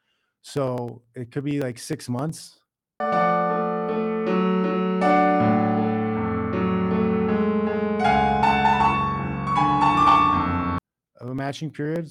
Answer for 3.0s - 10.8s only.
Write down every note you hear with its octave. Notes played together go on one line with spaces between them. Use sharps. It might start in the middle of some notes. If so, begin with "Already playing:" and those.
Already playing: A3 D5 F#5
F3 D5 F#5
A3
A3
F#3
F#3
D4 D5 F#5
A2
A3
F2
F#3
A3
G#3
G#3
F#5
C#2 F5 G#5
C#2 F#5 A5
A5
B5
F#1 A5 C#6
F#1
C#6
D3 G#5 B5
A5 C#6
F#1 D6
A5 C#6
F2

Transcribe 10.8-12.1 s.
of a matching period.